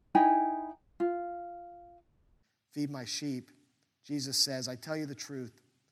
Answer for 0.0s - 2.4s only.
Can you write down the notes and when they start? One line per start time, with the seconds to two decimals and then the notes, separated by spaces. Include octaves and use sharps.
0.15 D#4 E4 G5 G#5
1.00 F4